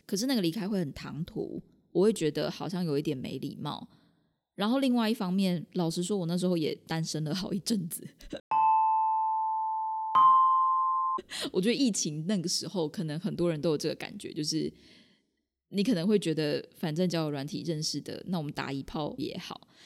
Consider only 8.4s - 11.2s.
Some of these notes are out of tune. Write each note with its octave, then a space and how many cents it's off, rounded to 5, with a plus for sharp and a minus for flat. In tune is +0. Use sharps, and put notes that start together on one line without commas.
A5 +0 C6 -20
C6 +0 D#6 +0